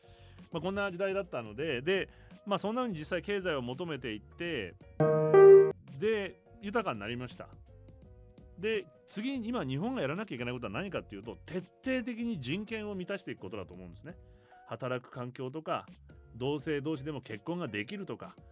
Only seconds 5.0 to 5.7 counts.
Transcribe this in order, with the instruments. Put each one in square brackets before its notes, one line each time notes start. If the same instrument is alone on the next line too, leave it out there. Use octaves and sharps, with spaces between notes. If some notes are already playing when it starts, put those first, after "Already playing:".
Already playing: [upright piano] D#3 D#4
[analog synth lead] G4